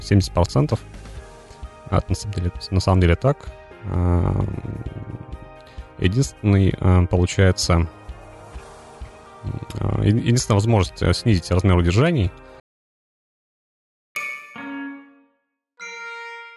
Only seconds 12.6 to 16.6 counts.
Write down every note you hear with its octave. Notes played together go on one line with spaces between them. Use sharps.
D5 C#7 D#7
A#3 C#4
A#4 F6 C7 D7